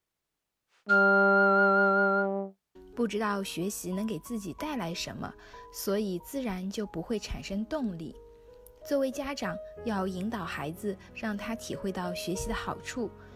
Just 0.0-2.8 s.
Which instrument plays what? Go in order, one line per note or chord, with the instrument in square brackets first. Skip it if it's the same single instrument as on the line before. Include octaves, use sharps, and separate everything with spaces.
[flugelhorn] G3 [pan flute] F6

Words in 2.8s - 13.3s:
不知道学习能给自己带来什么，所以自然就不会产生动力。作为家长，要引导孩子，让他体会到学习的好处。